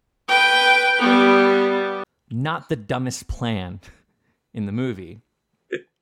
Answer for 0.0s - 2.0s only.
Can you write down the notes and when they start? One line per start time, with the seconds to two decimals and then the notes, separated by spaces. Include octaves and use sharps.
0.28 B4 G5
0.98 G3 B3